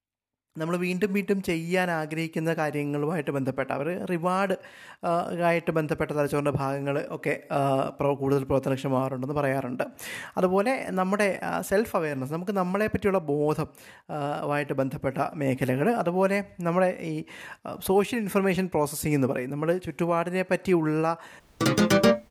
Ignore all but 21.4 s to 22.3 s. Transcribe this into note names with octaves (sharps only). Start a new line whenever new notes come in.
E3
C#3 F3
F3 G#3
E3 G3
G3 A#3